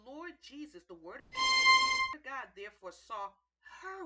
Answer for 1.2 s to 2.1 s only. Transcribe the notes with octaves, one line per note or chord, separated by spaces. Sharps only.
C6